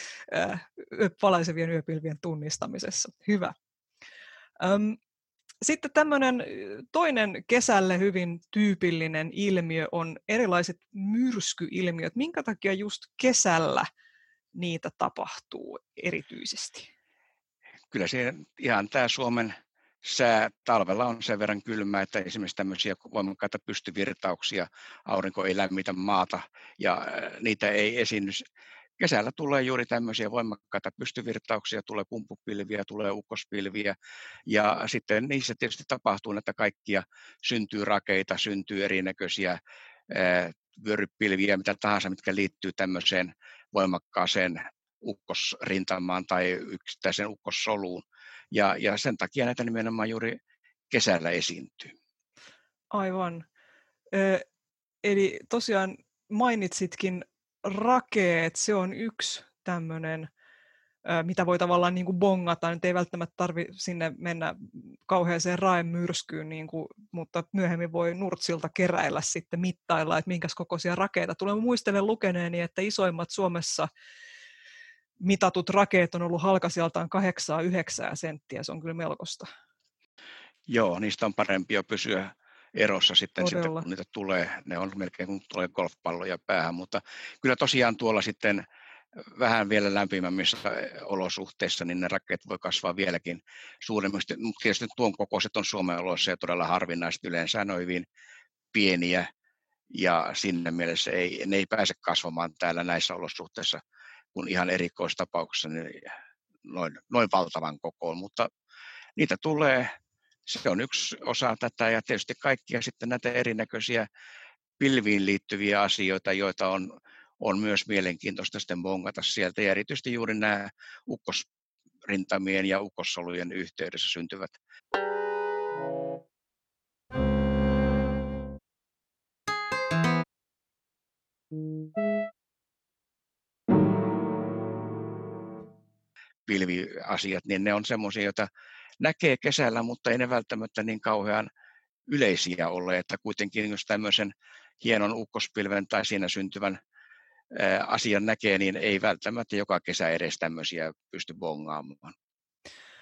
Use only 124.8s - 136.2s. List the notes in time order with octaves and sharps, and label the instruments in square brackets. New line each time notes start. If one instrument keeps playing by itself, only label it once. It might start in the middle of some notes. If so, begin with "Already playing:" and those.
[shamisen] G3 [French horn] G#4 [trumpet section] B4 A#5
[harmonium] C#3 E3
[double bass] C#2 C4
[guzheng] G#4
C5
E3
B3
[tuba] D#3
[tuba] G#3 [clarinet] E5
[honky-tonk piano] A2 D#3 F#3 G3 A#3